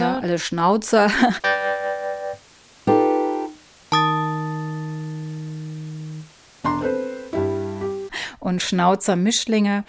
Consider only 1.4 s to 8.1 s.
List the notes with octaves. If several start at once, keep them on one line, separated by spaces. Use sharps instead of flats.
B4 D5 G5 G6 A6 A#6
D#4 F4 G4 A4 B4
D#3 A5 D#6 A6
E1 D4 A#5 C6
C4 A4 B4 C5
G2 G3 E4
G4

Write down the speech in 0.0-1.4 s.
Ja, alle Schnauzer